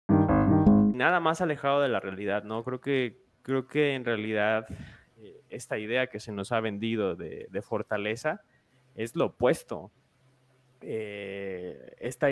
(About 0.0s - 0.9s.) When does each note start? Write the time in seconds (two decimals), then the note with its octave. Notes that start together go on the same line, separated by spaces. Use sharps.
0.09 G2 D#3
0.29 G#1
0.47 G2 D#3
0.66 G#1 G#3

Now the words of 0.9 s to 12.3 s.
nada más alejado de la realidad, ¿no? Creo que, creo que en realidad esta idea que se nos ha vendido de, fortaleza es lo opuesto. Eh, esta